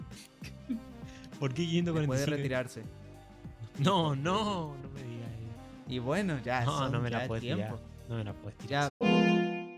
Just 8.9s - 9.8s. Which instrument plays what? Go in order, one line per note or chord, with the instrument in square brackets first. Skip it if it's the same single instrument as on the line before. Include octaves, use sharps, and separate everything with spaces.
[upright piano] F3 G#3 B3 [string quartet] F4